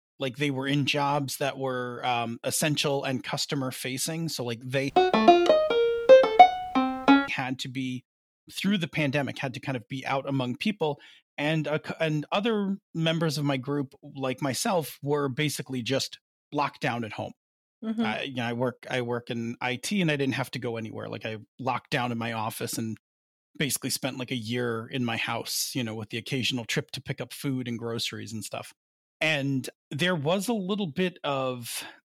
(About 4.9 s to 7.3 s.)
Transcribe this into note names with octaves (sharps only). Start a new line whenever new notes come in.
F#4
A3
F4
D#5
A#4
C5
A4
F#5
C4
C#4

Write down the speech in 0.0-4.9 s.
like they were in jobs that were um, essential and customer facing so like they